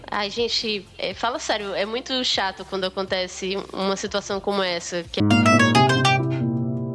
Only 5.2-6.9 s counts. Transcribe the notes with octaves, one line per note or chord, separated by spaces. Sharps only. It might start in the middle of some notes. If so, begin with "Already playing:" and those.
Already playing: G#2
A#2 F5
E5
A#2
C#5
C3 G#4
C5
C3
G4
E4
A#2